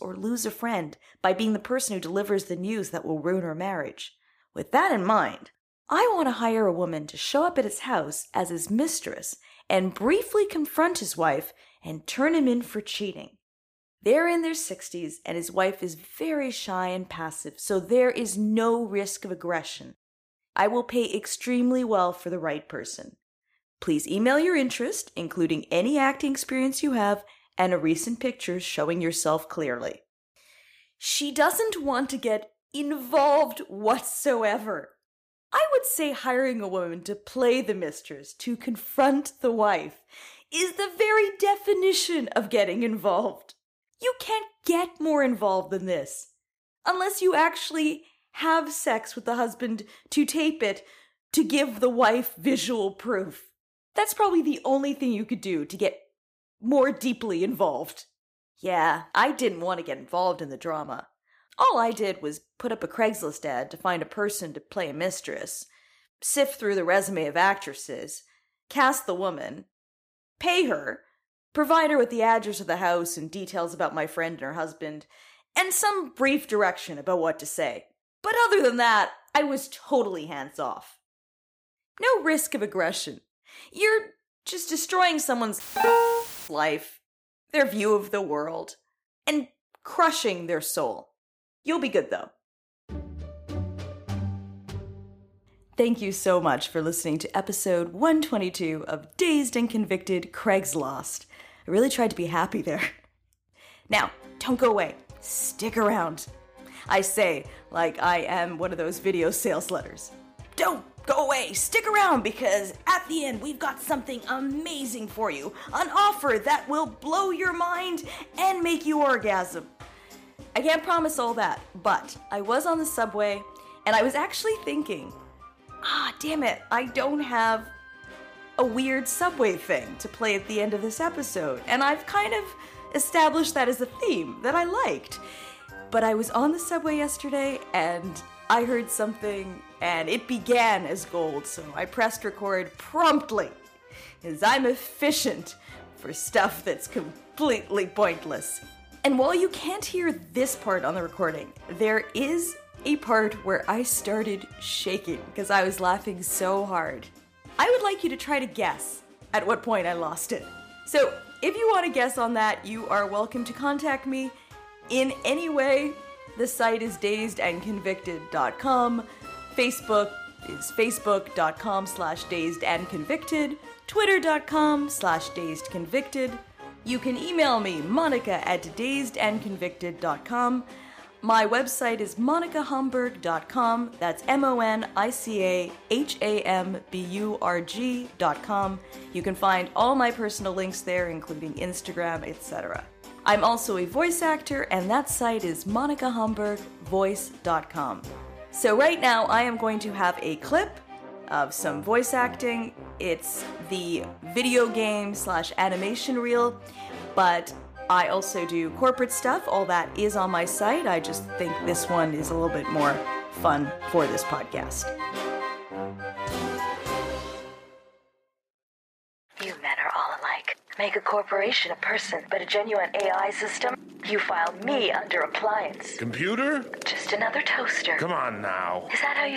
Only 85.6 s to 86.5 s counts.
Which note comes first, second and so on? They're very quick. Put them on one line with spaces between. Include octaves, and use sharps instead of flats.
G5 A5 A#4 A#5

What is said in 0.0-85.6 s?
or lose a friend by being the person who delivers the news that will ruin our marriage. With that in mind, I want to hire a woman to show up at his house as his mistress and briefly confront his wife and turn him in for cheating. They're in their 60s and his wife is very shy and passive, so there is no risk of aggression. I will pay extremely well for the right person. Please email your interest, including any acting experience you have and a recent picture showing yourself clearly. She doesn't want to get involved whatsoever. I would say hiring a woman to play the mistress, to confront the wife, is the very definition of getting involved. You can't get more involved than this. Unless you actually have sex with the husband to tape it to give the wife visual proof. That's probably the only thing you could do to get more deeply involved. Yeah, I didn't want to get involved in the drama. All I did was put up a Craigslist ad to find a person to play a mistress, sift through the resume of actresses, cast the woman, pay her, provide her with the address of the house and details about my friend and her husband, and some brief direction about what to say. But other than that, I was totally hands off. No risk of aggression. You're just destroying someone's